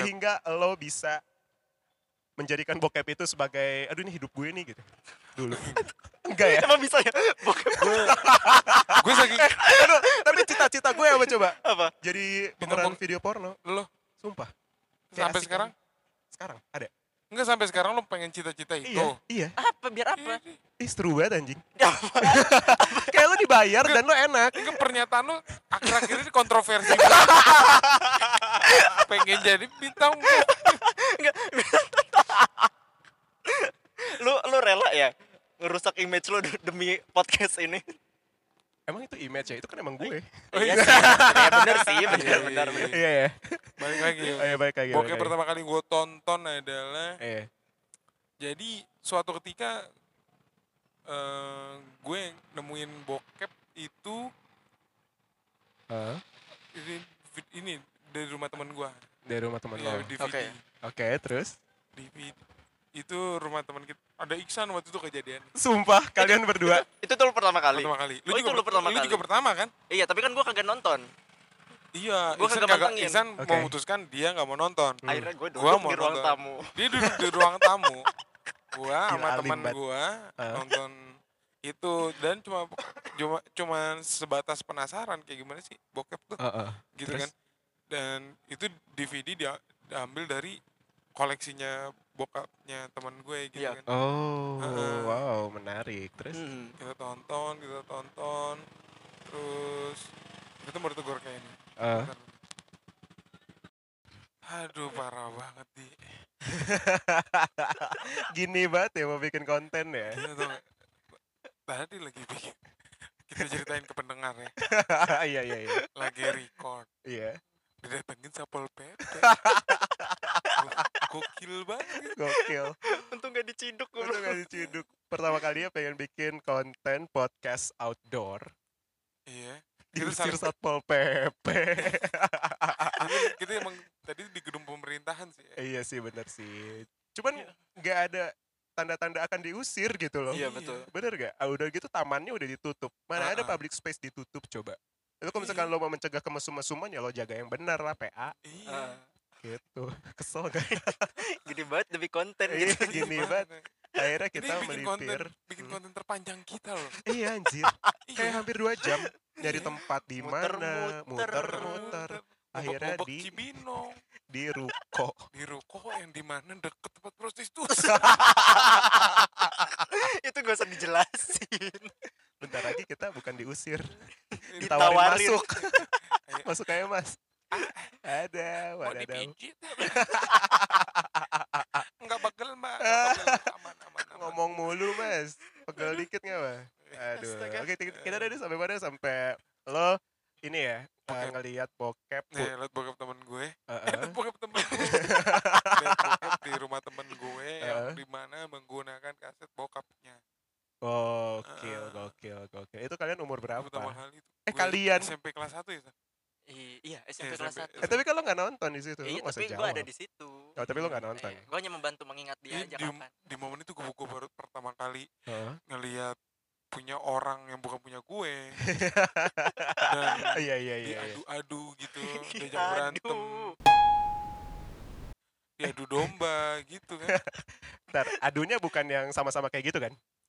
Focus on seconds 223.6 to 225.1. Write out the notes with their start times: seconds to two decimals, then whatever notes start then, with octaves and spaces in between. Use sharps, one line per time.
223.66 G#5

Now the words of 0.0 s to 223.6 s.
sehingga lo bisa menjadikan bokep itu sebagai aduh ini hidup gue nih gitu. Dulu. Enggak ya? Emang bisa ya? Bokep Gue saking Aduh, tapi cita-cita gue apa coba? apa? Jadi pemeran video porno. lo Sumpah. Kayak sampai asik sekarang kan? Sekarang ada. Enggak sampai sekarang lo pengen cita-cita itu. Iya, iya. Apa? Biar apa? Ih, seru banget anjing. Apa? Kayak lo dibayar dan lo enak. Enggak pernyataan lo akhir-akhir ini kontroversi pengen jadi bintang lu lu rela ya ngerusak image lu de- demi podcast ini? Emang itu image ya? Itu kan emang gue. Iya sih. Ya bener sih, bener bener. bener. Iya ya. balik lagi. Oh, iya, balik lagi, lagi. pertama kali gue tonton adalah Iya. jadi suatu ketika eh gue nemuin bokep itu Hah? ini, ini dari rumah teman gue. Dari rumah teman Iya, lo. DVD. Oke. Oke, terus? DVD. Itu rumah teman kita. Ada Iksan waktu itu kejadian. Sumpah, kalian berdua. Itu tuh lu pertama kali. Pertama kali. oh, itu lu pertama lu kali. juga pertama kan? Iya, tapi kan gua kagak nonton. Iya, Gua Iksan kagak kagak mantengin. Iksan Oke. memutuskan dia nggak mau nonton. Akhirnya gue duduk Gua mau di ruang nonton. tamu. Dia duduk di ruang tamu. Gua sama teman gua nonton itu dan cuma cuma cuma sebatas penasaran kayak gimana sih bokep tuh Heeh. gitu Terus? kan. Dan itu DVD dia diambil dari koleksinya bokapnya teman gue gitu Iya. kan. Oh, Heeh. wow, menarik. Terus? Hmm. Kita tonton, kita tonton. Terus itu baru tegur kayak ini. Bentar. Aduh parah banget di. Gini banget ya mau bikin konten ya. Iya? Tadi lagi bikin. Kita ceritain ke pendengar ya. Iya, iya, iya. Lagi record. Iya, Didatengin Sapol PP. Gokil banget. gokil. Untung gak diciduk gue. gak diciduk. Pertama kalinya pengen bikin konten podcast outdoor. Iya. Diusir Satpol PP. Kita emang tadi di gedung pemerintah pemerintahan sih. Ya. Iya sih bener sih. Cuman nggak ada tanda-tanda akan diusir gitu loh. Iya, betul. Bener gak? Ah, udah gitu tamannya udah ditutup. Mana ada Ah, ah. public space ditutup coba. Itu kalau misalkan lo mau mencegah kemesum-mesuman ya lo jaga yang benar lah PA Iya. Ah, gitu. Kesel kan? gede banget demi konten Iya, gitu. gini banget. Akhirnya Ini kita bikin konten, melipir. bikin Hmm. konten terpanjang kita loh. Iya anjir. Kayak Iya. hampir dua jam nyari tempat di mana, Muter-muter. Akhirnya di Cibinong, di ruko. di ruko yang di mana deket tempat prostitusi. itu gak usah dijelasin. Bentar lagi kita bukan diusir, Ditawarin. masuk. Ayo. masuk aja mas. Ada, Mau ada. dipijit. Enggak bagel mbak. Nggak. Aman, aman, aman. Ngomong mulu mas, pegel dikit nggak mas? Aduh, Astaga. oke kita kita tadi sampai mana sampai lo ini ya Bokep. ngelihat bokep Nih, liat bokap temen gue. Uh, Eh, uh. bokap temen gue. Liat bokap di rumah temen gue yang Uh. di mana menggunakan kaset bokapnya. Gokil, Uh. gokil, gokil. Itu kalian umur Pertama berapa? kali itu. Eh, Gue kalian? SMP kelas 1 ya? Sam? I- Iya, SMP Iya, kelas SMP. 1. Eh tapi kalau nggak nonton di situ, Iya, tapi gue jawab. ada di situ. Oh, tapi lu nggak nonton. Eh, gue hanya membantu mengingat dia Iya, aja di, kapan. di momen itu gue, gue baru pertama kali Heeh. ngelihat punya orang yang bukan punya gue dan Iya iya iya. iya. diadu-adu gitu diajak berantem